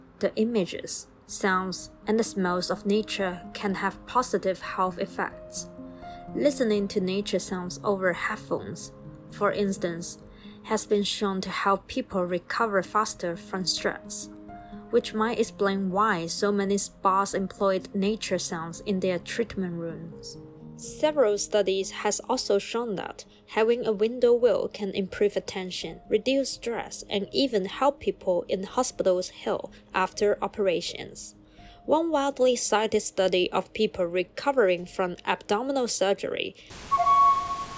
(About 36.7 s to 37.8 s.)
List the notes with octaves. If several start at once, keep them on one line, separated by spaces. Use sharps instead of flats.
C#6
F5
C#6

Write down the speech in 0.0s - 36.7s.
the images, sounds, and the smells of nature can have positive health effects. Listening to nature sounds over headphones, for instance, has been shown to help people recover faster from stress, which might explain why so many spas employed nature sounds in their treatment rooms. Several studies has also shown that having a window wheel can improve attention, reduce stress, and even help people in hospitals heal after operations. One widely cited study of people recovering from abdominal surgery